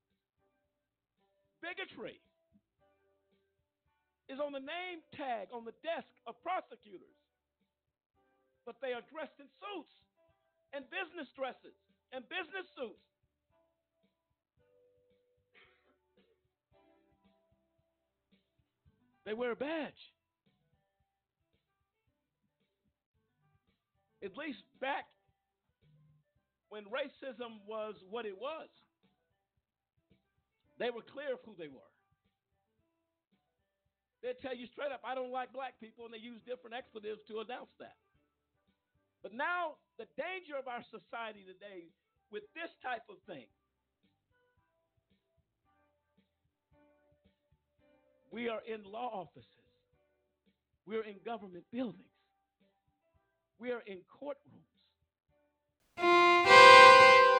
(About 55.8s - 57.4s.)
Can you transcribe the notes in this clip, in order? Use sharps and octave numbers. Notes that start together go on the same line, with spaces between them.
F4
G4 B4 C5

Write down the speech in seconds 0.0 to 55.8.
bigotry is on the name tag on the desk of prosecutors, but they are dressed in suits and business dresses and business suits. They wear a badge. At least back when racism was what it was, they were clear of who they were. They'd tell you straight up, I don't like black people, and they use different expletives to announce that. But now, the danger of our society today with this type of thing, we are in law offices, we're in government buildings, we are in courtrooms.